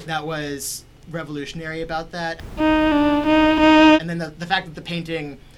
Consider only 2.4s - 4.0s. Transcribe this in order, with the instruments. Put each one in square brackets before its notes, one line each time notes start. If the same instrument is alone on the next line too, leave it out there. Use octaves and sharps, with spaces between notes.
[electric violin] D#4
D4
D#4
D#4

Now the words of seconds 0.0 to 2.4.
that was revolutionary about that.